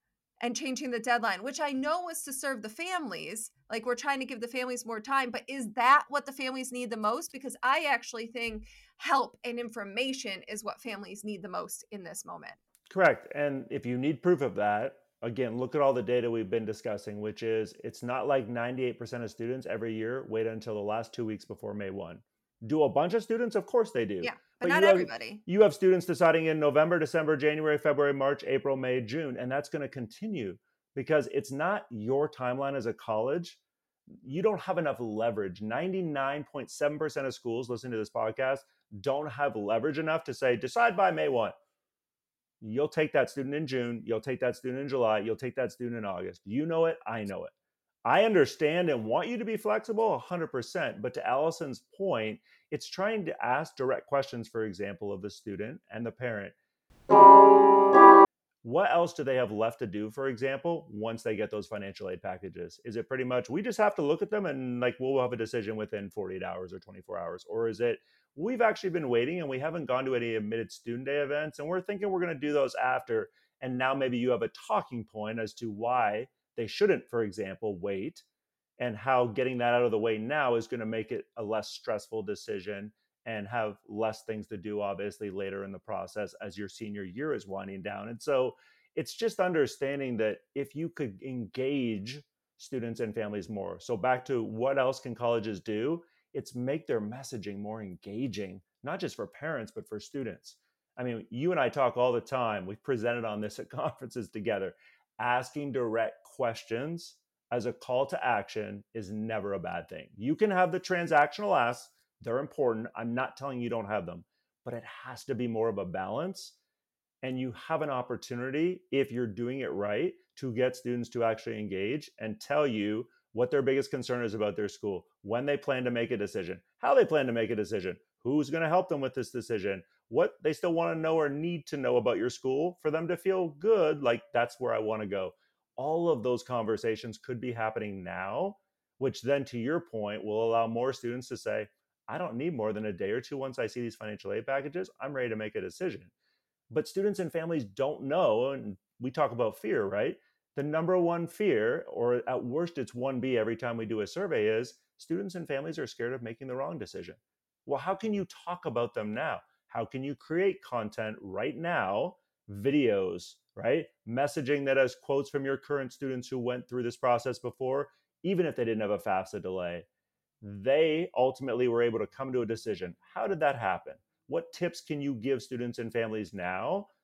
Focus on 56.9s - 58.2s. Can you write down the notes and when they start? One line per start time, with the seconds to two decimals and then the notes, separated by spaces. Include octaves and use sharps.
57.09 G3 G#3 C#4
57.93 E4 G4 C#5